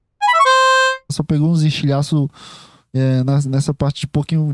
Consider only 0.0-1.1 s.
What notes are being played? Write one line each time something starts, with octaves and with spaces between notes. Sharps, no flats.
G#5
B5
E5
C#6
C5